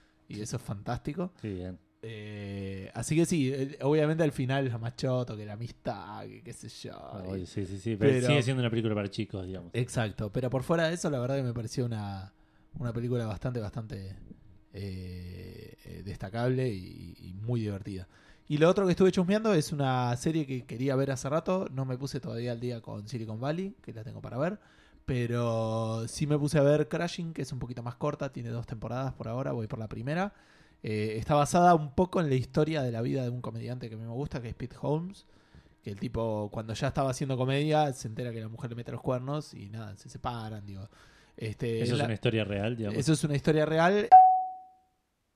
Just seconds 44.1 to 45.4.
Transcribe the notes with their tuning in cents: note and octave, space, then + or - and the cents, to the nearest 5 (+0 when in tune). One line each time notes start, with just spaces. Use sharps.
F#5 +15